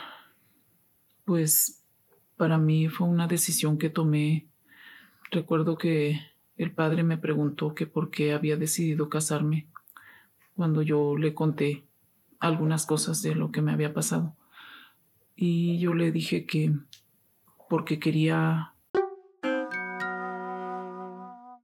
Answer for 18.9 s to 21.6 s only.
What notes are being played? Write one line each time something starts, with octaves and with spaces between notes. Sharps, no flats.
F#4 G4
B3 C4 D#4 C5 G6
F#3 G6 C#7
F6 A#6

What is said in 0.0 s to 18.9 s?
Pues para mí fue una decisión que tomé. Recuerdo que el padre me preguntó que por qué había decidido casarme cuando yo le conté algunas cosas de lo que me había pasado. Y yo le dije que porque quería